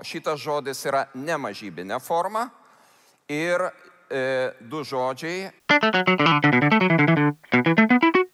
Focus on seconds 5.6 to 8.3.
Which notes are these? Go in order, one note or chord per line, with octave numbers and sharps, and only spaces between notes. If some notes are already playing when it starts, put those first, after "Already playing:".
D4
A3
F#3
F#3
D3
E3
D3
D3
B2
D3
A3
F#3
E3
D3
E3
D3
B2
E3
A3
B3
E4
F#4